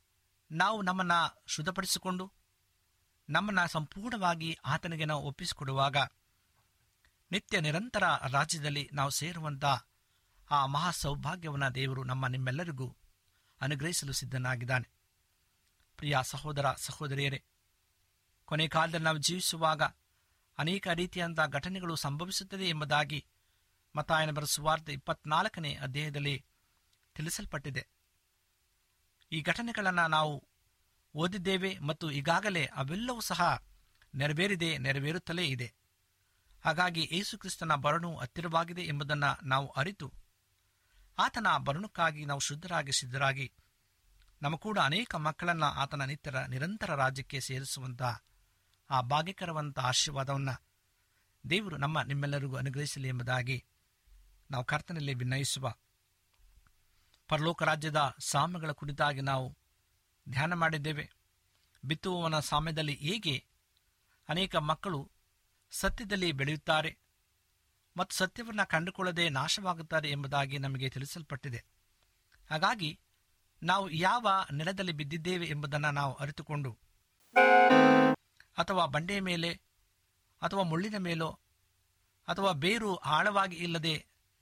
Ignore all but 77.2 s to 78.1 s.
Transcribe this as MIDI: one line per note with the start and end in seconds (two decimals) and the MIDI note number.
77.35 77.68 58
77.35 77.68 60
77.35 77.68 68
77.35 77.68 78
77.70 78.11 51
77.70 78.11 57
77.70 78.11 59
77.70 78.11 60